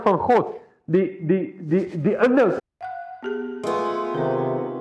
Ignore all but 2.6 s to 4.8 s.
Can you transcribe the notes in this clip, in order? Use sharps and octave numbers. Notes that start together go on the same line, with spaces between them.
F5 F#5 F#6
B3 G4 G#4
G#3 A3 B3 F4 C#5 G#5
C3 D#3 A4 C5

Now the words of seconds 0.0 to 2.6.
van God, die die die die inhoud